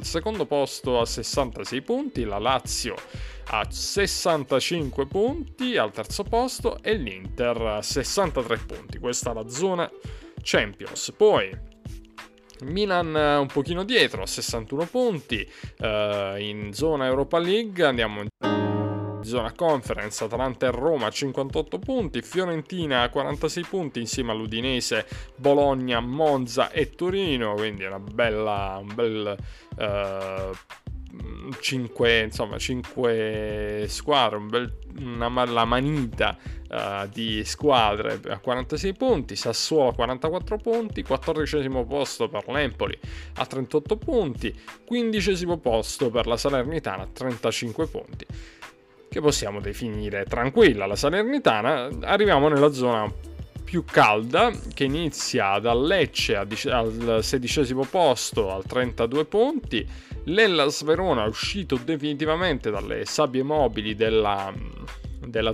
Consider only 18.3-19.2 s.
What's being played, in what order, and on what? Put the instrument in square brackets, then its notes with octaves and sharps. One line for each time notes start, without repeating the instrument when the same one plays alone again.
[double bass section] G#2 F#3 G#3 [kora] D4 D#4 G#4